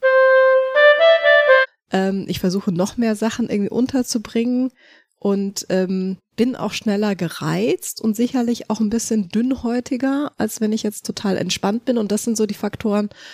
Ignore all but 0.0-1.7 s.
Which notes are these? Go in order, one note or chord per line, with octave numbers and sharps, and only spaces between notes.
C5
D5
E5
D5
C5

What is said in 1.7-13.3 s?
Ähm, ich versuche noch mehr Sachen irgendwie unterzubringen und ähm, bin auch schneller gereizt und sicherlich auch ein bisschen dünnhäutiger, als wenn ich jetzt total entspannt bin. Und das sind so die Faktoren,